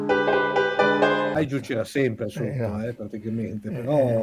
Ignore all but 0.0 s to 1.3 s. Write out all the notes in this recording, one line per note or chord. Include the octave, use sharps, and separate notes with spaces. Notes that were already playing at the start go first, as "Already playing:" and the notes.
Already playing: D3 G#3
G4 B4
C5
G4 B4
G4 B4
D3 G#3 B4 D5
G#4 C5